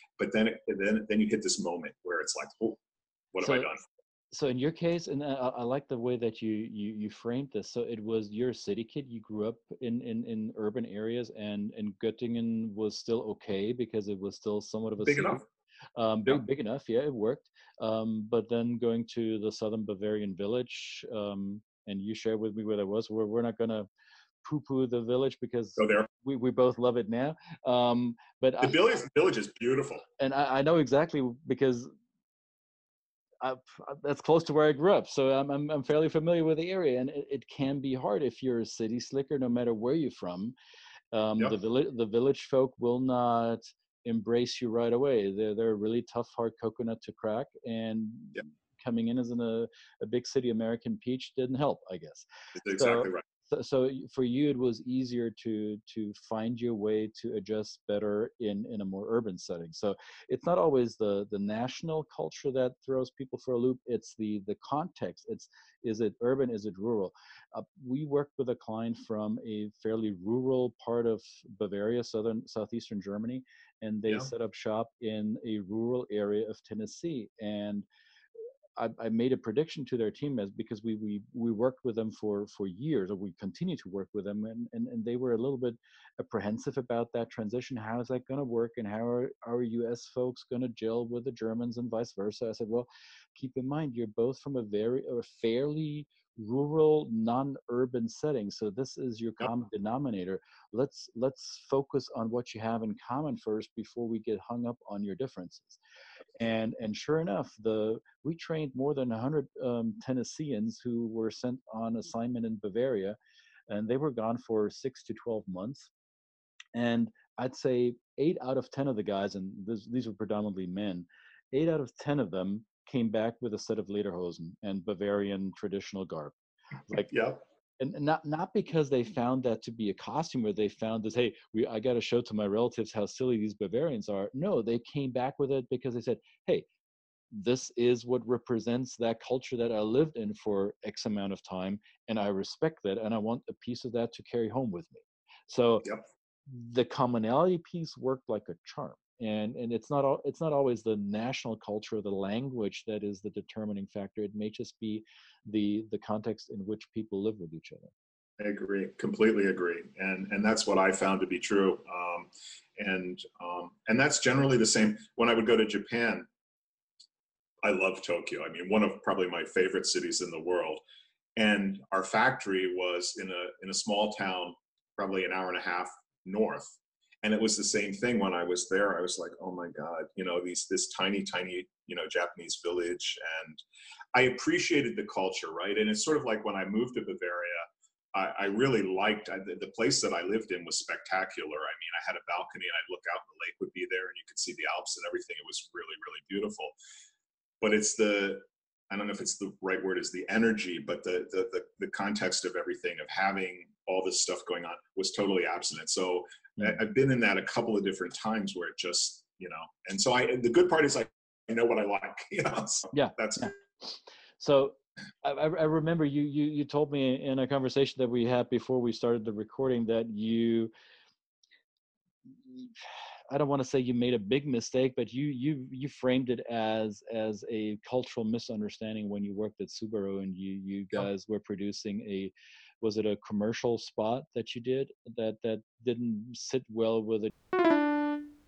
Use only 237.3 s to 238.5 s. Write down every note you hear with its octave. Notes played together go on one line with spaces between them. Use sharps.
F#4
F4
E4
D4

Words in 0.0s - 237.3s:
But then it, then then you hit this moment where it's like oh what so, have i done? so in your case and I, I, like the way that you, you you framed this. So it was you're a city kid you grew up in in, in urban areas and and göttingen was still okay because it was still somewhat of a big city. enough. Um, big, yeah. big enough yeah it worked. Um, but then going to the southern bavarian village um, and you shared with me where that was. We're, we're not going to poo-poo the village because we, we both love it now. Um, but the I, village, village is beautiful, and I, I know exactly because I, that's close to where I grew up, so I'm, I'm, I'm fairly familiar with the area, and it, it, can be hard if you're a city slicker, no matter where you're from. Um, yep. The village, the village folk will not embrace you right away. They're they're a really tough, hard coconut to crack, and yep coming in as in a, a big city American peach didn't help, I guess. That's exactly so, right. So, so for you, it was easier to to find your way to adjust better in in a more urban setting. So it's not always the the national culture that throws people for a loop. It's the the context. It's is it urban? Is it rural? Uh, we worked with a client from a fairly rural part of Bavaria, southern southeastern Germany, and they yeah. set up shop in a rural area of Tennessee and I, I, made a prediction to their team as because we we we worked with them for for years or we continue to work with them and and, and they were a little bit apprehensive about that transition. How is that going to work and how are our us folks going to gel with the germans and vice versa? I said well keep in mind you're both from a very a fairly rural non-urban setting so this is your common denominator. Let's let's focus on what you have in common first before we get hung up on your differences. And and sure enough the we trained more than 100 um, tennesseans who were sent on assignment in bavaria and they were gone for six to 12 months. And i'd say eight out of ten of the guys and this, these were predominantly men eight out of ten of them came back with a set of lederhosen and Bavarian traditional garb. Like, yeah. And not not because they found that to be a costume, where they found this, hey, we I got to show to my relatives how silly these Bavarians are. No, they came back with it because they said, hey, this is what represents that culture that I lived in for X amount of time, and I respect that, and I want a piece of that to carry home with me. So yep. the commonality piece worked like a charm and and it's not it's not always the national culture or the language that is the determining factor. It may just be the the context in which people live with each other. I agree completely agree and and that's what i found to be true um, and um, and that's generally the same. When i would go to japan i love tokyo i mean one of probably my favorite cities in the world and our factory was in a in a small town probably an hour and a half north and it was the same thing when i was there i was like oh my god you know these this tiny tiny you know japanese village and i appreciated the culture right and it's sort of like when i moved to bavaria I, I really liked I, the, place that I lived in was spectacular. I mean, I had a balcony and I'd look out and the lake would be there and you could see the Alps and everything. It was really, really beautiful. But it's the, I don't know if it's the right word is the energy, but the, the, the, the context of everything of having all this stuff going on was totally absent. So mm. I've been in that a couple of different times where it just, you know, and so I, the good part is I, I know what I like, you know, so yeah, that's, yeah. so I, I remember you, you you told me in a conversation that we had before we started the recording that you I don't want to say you made a big mistake, but you you you framed it as as a cultural misunderstanding when you worked at Subaru and you you guys were producing a was it a commercial spot that you did that that didn't sit well with the